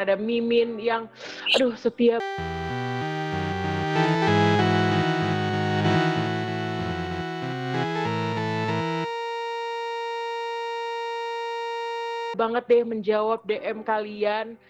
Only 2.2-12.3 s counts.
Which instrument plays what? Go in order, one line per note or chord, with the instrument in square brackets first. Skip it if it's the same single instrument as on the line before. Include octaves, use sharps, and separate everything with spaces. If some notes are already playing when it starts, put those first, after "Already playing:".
Already playing: [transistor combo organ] G4
E2
B2
D#3
F#2
D#3
E3 A4
G4
G#2 G#4
E3 F#4
D#3
G#2
D#3
E3 F#4
A2
E3
F2
E3
C3
E3 G#4
A4
A2 A#4
E3 A4
E3 A#4